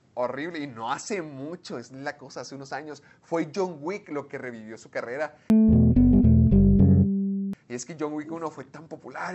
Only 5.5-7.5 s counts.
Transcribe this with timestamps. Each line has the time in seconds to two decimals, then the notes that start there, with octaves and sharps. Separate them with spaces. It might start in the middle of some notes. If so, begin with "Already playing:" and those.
Already playing: A3
5.68 E2 B2
5.96 F#1 B3
6.13 G3
6.23 E2 B2 A3
6.51 F#1 G3
6.79 F#2 C#3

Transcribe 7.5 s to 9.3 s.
Y es que John Wick 1 fue tan popular.